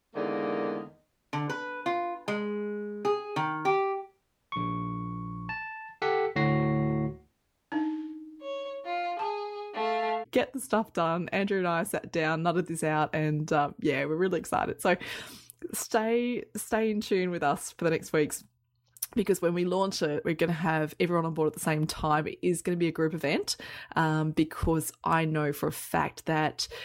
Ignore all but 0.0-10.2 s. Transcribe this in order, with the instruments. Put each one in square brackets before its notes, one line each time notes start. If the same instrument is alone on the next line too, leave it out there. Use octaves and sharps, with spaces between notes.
[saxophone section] E2 G#2 D3 D#3 A#3
[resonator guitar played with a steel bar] D3
B4
F4
G#3
G#4
D#3
G4
[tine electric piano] A#1 C#6
A5
G4 A4 F#5 B6 C#7
D2 A2 F#4 A#6 C7
[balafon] D4 D#4
[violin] C#5
F4
[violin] G#4 [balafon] A5
[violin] A3 F5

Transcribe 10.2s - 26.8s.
Get the stuff done. Andrew and I sat down, nutted this out. And, um, yeah, we're really excited. So stay, stay in tune with us for the next weeks because when we launch it, we're going to have everyone on board at the same time. It is going to be a group event um, because I know for a fact that